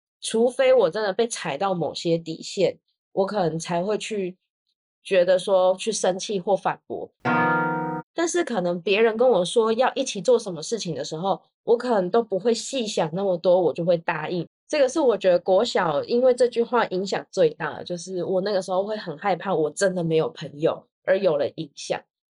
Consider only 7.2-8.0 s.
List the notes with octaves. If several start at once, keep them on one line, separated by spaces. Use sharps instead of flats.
D#3 F3 B3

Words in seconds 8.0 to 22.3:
但是可能别人跟我说要一起做什么事情的时候，我可能都不会细想那么多，我就会答应。这个是我觉得国小因为这句话影响最大的，就是我那个时候会很害怕，我真的没有朋友而有了影响。